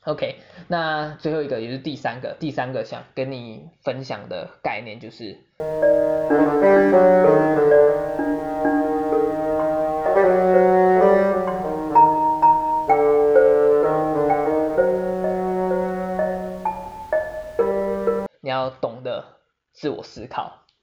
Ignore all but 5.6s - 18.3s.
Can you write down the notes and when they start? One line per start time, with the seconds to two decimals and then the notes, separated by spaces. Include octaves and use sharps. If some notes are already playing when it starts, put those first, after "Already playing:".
Already playing: D#3 D#4
5.82 D5
6.30 D3 D4
6.37 D#3
6.45 D3
6.62 G3
6.76 D4
6.92 F#3
7.24 D#3 A4
7.55 D3
7.71 D5
7.87 D#3
8.19 D4
8.65 D4
9.12 A4
9.59 C6
10.06 F#3 D#5
10.15 G3
10.23 F#3
10.54 C5
10.95 A3
11.01 G3 A4
11.32 F#3
11.47 C6
11.63 D#3
11.90 D3
11.95 D#3 A#5
12.42 A#5
12.88 D3 G5
13.36 C5
13.83 D#3 A#4
14.14 D3
14.30 G5
14.45 D#3
14.70 D#3
14.77 F#3 C5
15.24 D#5
15.71 C5
16.19 D#5
16.65 A5
17.13 D#5
17.59 G3 A#4
18.07 A#4